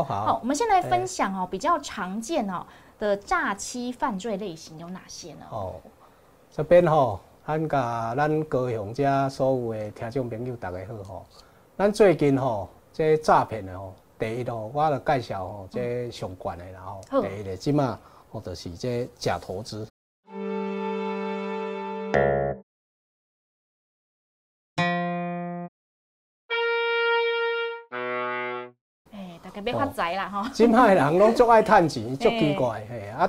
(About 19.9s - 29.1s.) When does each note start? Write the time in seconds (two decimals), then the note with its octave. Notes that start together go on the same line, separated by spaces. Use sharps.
20.29 G3 A4
22.14 C#2
24.78 F3
26.51 A#4
27.93 B2